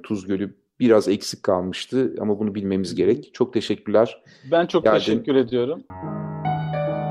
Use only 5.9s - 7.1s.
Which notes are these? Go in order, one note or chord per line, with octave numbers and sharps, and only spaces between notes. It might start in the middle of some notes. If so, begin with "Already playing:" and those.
Already playing: F#2
D#3 G#3
D#2 F#5
D5
D#3 G#3